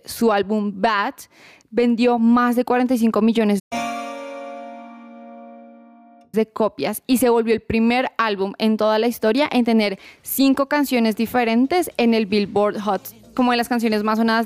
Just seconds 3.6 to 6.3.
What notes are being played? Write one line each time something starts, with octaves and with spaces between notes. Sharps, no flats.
A#3 C#4 D4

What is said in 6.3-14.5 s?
de copias y se volvió el primer álbum en toda la historia en tener cinco canciones diferentes en el Billboard Hot, como de las canciones más sonadas